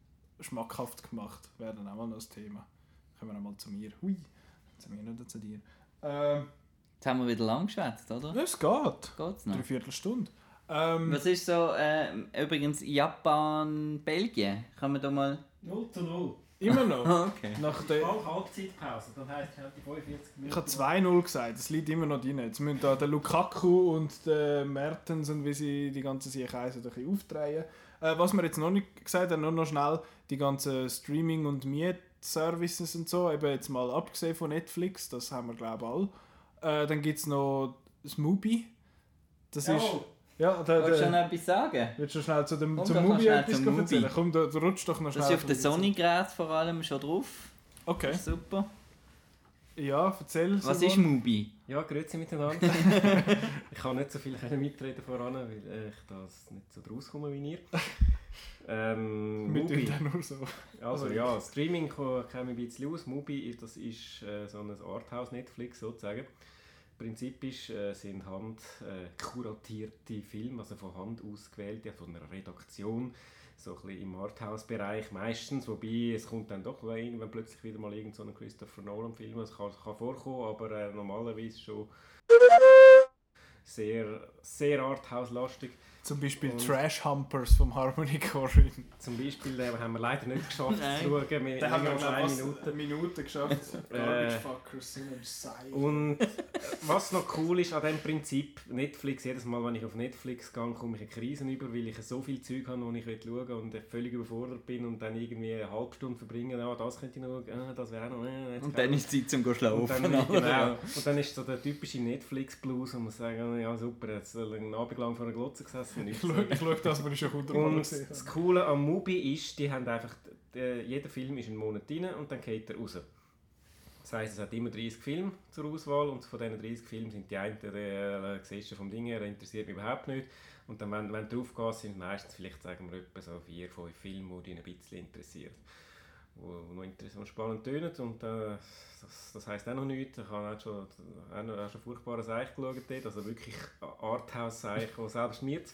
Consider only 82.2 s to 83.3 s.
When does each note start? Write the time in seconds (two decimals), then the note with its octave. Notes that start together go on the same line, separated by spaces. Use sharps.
82.30 A#4
82.40 B4
82.50 F5
82.60 C5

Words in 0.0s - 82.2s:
schmackhaft gemacht. Wäre dann auch mal noch das Thema. Kommen wir einmal zu mir. Hui, zu mir nicht zu dir. Ähm, Jetzt haben wir wieder lang geschwätzt, oder? es geht. Geht's noch? Dreiviertel Stunde. Ähm, Was ist so, äh, übrigens Japan, Belgien? Kann man da mal... 0 zu 0. immer noch. Okay. Nach der, Halbzeitpause, das heisst, ich habe die 45 Minuten. ich habe 2-0 gesagt, das liegt immer noch drin. Jetzt müssen da der Lukaku und der Mertens und wie sie die ganzen Sieg heißen, ein bisschen aufdrehen. Äh, was wir jetzt noch nicht gesagt haben, nur noch schnell die ganzen Streaming- und Mietservices und so, eben jetzt mal abgesehen von Netflix, das haben wir glaube ich alle. Äh, dann gibt es noch das Mubi. Das ist... Ja, der, Wolltest du noch der, etwas sagen? willst du schnell zu dem, Komm zum schnell etwas zum erzählen? Komm, du, du rutsch doch noch schnell. Das ist auf den. Sony-Gerät vor allem schon drauf. Okay. Das ist super. Ja, erzähl. Was Simon. ist Mubi? Ja, grüezi miteinander. ich kann nicht so viel mitreden voran, weil äh, ich das nicht so draus komme wie ihr. Ähm, Wir Mubi. nur so. Also ja, Streaming käme ein bisschen aus. Mubi, das ist äh, so ein Arthouse-Netflix sozusagen. Prinzip äh, sind hand äh, kuratierte Filme, also von Hand ausgewählte, von einer Redaktion, so ein bisschen im Arthouse-Bereich meistens, wobei es kommt dann doch irgendwann plötzlich wieder mal irgend so Christopher Nolan-Film, es kann, kann vorkommen, aber äh, normalerweise schon